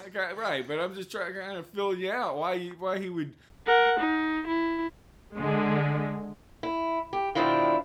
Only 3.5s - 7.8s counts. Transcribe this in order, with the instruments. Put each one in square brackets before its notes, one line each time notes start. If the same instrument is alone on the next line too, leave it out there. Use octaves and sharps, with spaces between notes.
[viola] A#4 F#5
D#4
E4
[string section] D3 G#3
[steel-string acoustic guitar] E4
G4
B2 D#3 C4 D4 E4 F4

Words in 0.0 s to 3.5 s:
right. But I'm just trying to kind of fill you out why you, why he would